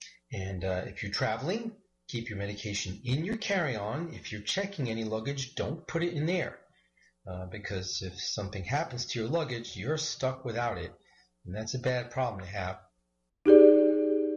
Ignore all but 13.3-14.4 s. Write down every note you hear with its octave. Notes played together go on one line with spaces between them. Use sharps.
D#4 G4 G#4 D5